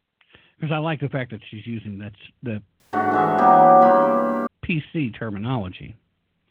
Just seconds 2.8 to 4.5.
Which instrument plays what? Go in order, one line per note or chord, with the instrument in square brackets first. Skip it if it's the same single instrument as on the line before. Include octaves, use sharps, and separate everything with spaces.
[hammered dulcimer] G#2 D3 A3 F#4
E3 G#3 E5
F#3 A#3 B3 G4
G2 A#3 B5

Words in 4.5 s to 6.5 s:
PC terminology.